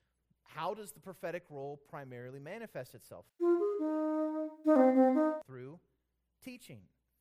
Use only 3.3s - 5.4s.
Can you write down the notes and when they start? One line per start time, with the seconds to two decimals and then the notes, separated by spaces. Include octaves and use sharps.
3.40 F4
3.60 G#4
3.79 D#4
4.65 D#4
4.76 C4
4.95 C4
5.15 D#4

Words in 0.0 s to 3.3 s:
how does the prophetic role primarily manifest itself?